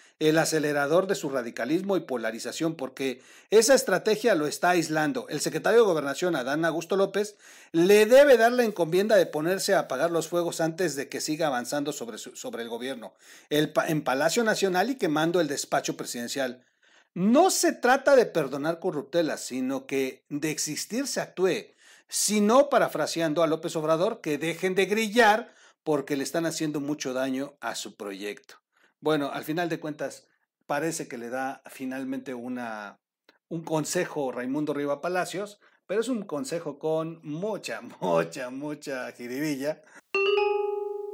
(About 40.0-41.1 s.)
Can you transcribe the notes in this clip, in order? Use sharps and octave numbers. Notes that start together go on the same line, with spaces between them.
G4
G#4
G#5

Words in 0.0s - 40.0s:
el acelerador de su radicalismo y polarización, porque esa estrategia lo está aislando. El secretario de Gobernación, Adán Augusto López, le debe dar la encomienda de ponerse a apagar los fuegos antes de que siga avanzando sobre, sobre el gobierno, en Palacio Nacional y quemando el despacho presidencial. No se trata de perdonar corruptelas, sino que de existir se actúe, sino parafraseando a López Obrador, que dejen de grillar porque le están haciendo mucho daño a su proyecto. Bueno, al final de cuentas, parece que le da finalmente una, un consejo Raimundo Riva Palacios, pero es un consejo con mucha, mucha, mucha jiribilla,